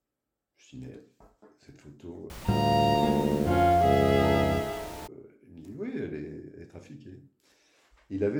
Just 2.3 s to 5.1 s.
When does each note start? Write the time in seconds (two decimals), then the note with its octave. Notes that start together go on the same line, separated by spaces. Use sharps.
2.48 D2 A2 G3 B3 F4 D#5 A#5
3.03 G#3 A#3 A#4 G#5
3.46 F2 C#4 F4 A4 C5 F5
3.84 C#2 G#4 E5
4.20 D4 D#4 A4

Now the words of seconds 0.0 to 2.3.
Je dis, mais cette photo,